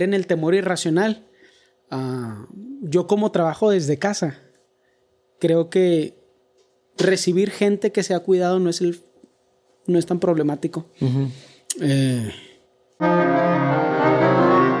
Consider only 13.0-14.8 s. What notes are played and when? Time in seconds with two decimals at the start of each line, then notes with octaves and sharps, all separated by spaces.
13.01 F3 D#4
13.18 C#3 D#4
13.35 F3 E4
13.52 C#3 D#4
13.69 D#3 D4
13.86 C3
13.98 D4
14.03 C3 D#4
14.20 F#3 E4
14.37 D#3 F4
14.48 F#4
14.54 C3
14.60 G4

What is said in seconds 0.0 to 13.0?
en el temor irracional. Ah, yo como trabajo desde casa, creo que recibir gente que se ha cuidado no es el, no es tan problemático. Eh,